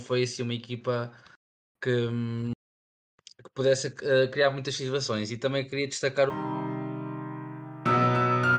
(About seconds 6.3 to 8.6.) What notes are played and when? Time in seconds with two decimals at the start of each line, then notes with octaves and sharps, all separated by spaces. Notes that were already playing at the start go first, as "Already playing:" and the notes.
Already playing: C3 D#3 G3 C6
7.85 B2 F#3 B3 E6
8.15 E6
8.43 F6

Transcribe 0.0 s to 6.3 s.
foi assim uma equipa que, hum, que pudesse eh, criar muitas situações. E também queria destacar